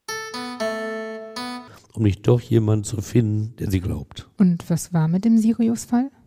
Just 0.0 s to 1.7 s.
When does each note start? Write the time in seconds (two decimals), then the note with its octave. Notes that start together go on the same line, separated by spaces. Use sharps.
0.09 A4
0.34 B3
0.60 A3
1.37 B3